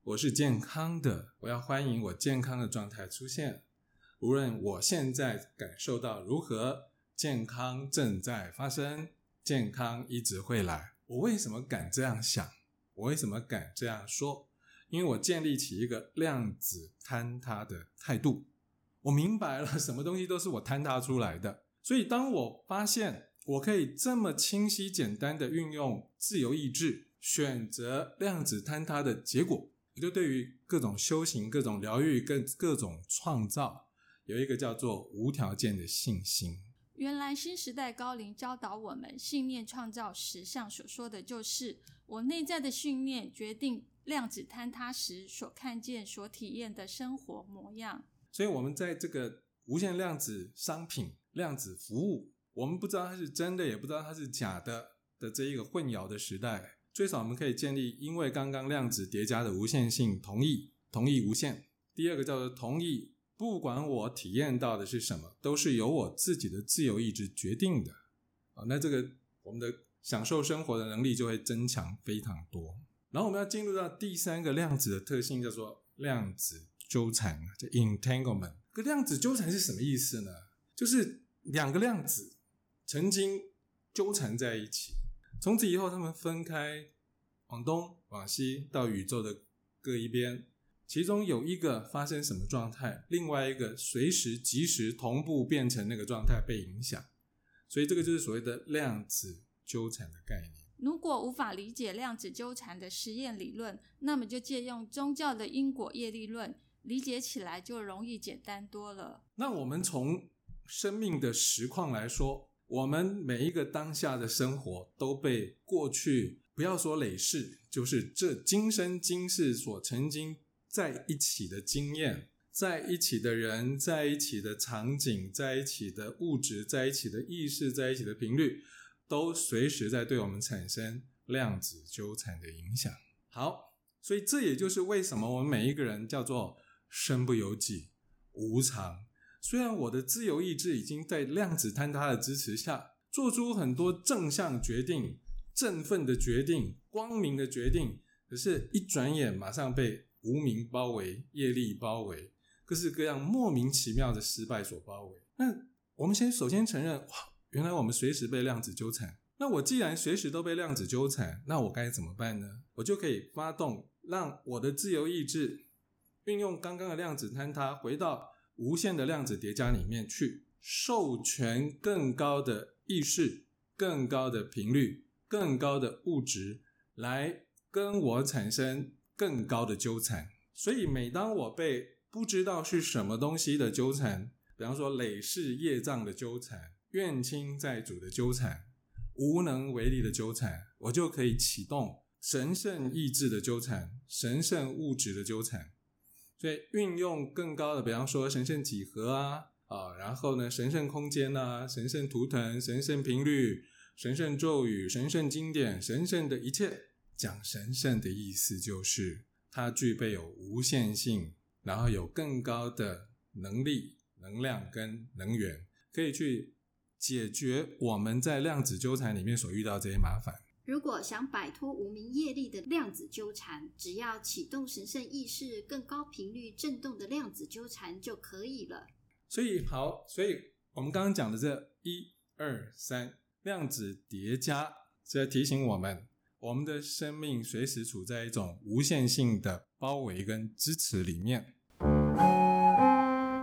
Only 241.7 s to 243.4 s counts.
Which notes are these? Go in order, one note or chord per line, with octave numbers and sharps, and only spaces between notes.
D2
F#3 G#5
C4